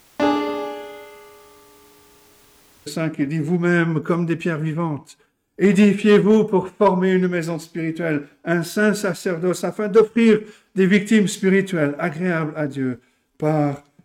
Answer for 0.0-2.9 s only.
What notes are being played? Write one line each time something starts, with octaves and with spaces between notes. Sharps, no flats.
D4 G#4